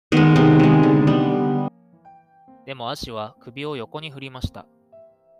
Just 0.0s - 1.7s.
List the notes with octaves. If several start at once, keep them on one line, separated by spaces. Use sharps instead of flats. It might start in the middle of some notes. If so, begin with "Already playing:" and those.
D#3 G#3 B3
C3 B3
D#3 G#3
D3
G3 B3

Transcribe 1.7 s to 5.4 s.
でもアシは首を横に振りました。